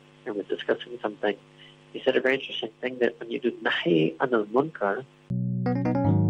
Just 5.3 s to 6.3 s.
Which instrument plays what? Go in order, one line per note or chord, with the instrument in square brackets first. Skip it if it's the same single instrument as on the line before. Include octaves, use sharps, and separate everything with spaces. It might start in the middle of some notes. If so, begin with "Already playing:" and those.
Already playing: [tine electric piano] B2 F#3
B3
C#4
B3 D#4
C#4
G#2 D#3 F#3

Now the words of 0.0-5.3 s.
and was discussing something. He said a very interesting thing that when you do nahi anil munkar,